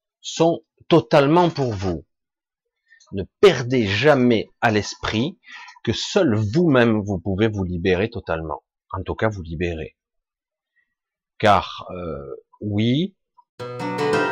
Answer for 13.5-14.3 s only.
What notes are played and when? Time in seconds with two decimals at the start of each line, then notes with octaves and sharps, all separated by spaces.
13.60 B2
13.79 F#3 D4
13.98 D3 G#3 D4 F#4 B4
14.13 G3 D#4 F4 A#4 C5 E5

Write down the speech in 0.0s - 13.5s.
sont totalement pour vous ne perdez jamais à l'esprit que seul vous-même vous pouvez vous libérer totalement. En tout cas, vous libérer. Car euh, oui,